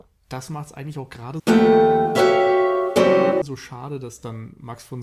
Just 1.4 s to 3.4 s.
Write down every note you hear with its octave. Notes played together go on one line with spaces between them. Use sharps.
D#2 F3 A3 F#5 G5
F#4 G4 C5 C#5 E5 F5
C#3 E3 F#3 G3 B3 C4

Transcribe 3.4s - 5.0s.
so schade, dass dann Max von